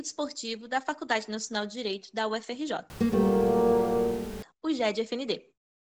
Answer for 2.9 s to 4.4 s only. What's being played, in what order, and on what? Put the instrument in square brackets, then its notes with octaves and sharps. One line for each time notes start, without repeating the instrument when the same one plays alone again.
[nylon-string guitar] A#3
[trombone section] A#2 F#3 A#3 [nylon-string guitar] G3 A3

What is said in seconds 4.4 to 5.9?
o GED-FND.